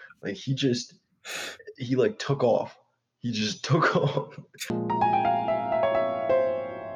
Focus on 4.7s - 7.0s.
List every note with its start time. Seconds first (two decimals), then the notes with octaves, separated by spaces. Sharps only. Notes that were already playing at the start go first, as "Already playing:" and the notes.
Already playing: A#2 F3 G#3
4.90 A#5
5.01 G#5
5.13 G5
5.25 F5
5.48 E5
5.72 E5
5.83 C#5
5.95 E5
6.29 C5